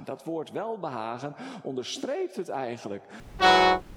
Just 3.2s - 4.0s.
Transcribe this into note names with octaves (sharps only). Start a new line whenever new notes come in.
G#2 E3 F#3 F#4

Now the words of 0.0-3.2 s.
Dat woord welbehagen onderstreept het eigenlijk.